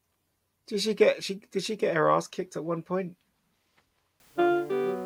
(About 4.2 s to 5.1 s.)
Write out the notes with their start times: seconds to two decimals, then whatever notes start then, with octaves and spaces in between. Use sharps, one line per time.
4.36 D3 F4
4.51 D3
4.67 B3 G4
4.83 F#3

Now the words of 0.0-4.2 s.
did she get she did she get her ass kicked at one point?